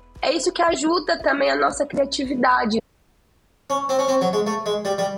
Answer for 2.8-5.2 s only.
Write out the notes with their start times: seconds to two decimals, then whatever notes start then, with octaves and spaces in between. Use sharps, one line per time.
3.70 C#4
3.89 C4
3.99 C#4
4.08 C4
4.21 F#3
4.33 G#3
4.47 A3
4.66 G#3
4.85 G3
4.98 G3